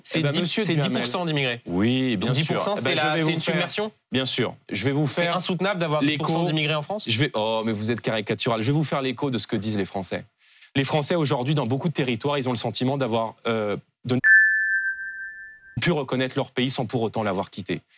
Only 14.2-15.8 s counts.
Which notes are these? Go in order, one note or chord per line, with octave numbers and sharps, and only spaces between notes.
G6 A6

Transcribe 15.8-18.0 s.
plus reconnaître leur pays sans pour autant l'avoir quitté.